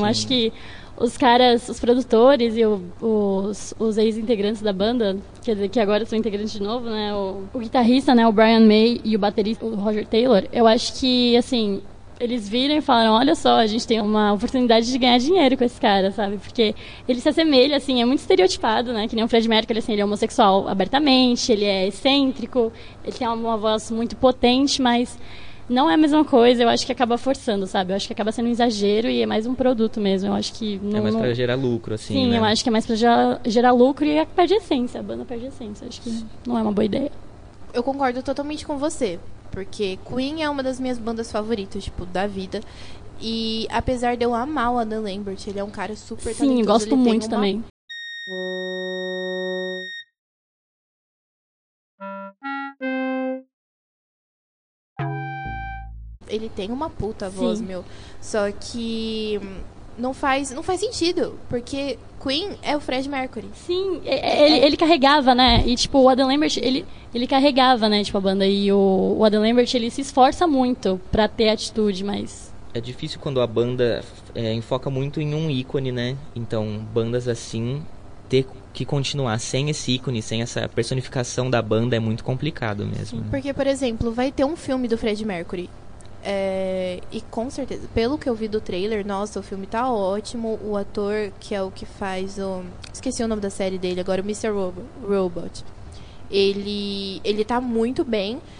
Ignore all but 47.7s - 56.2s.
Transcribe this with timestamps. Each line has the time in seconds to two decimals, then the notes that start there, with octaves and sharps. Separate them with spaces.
47.89 A#6
48.30 F#3
52.01 G3
52.44 C#4
52.82 C4 C5
54.99 C#3 E4 G5
55.45 A1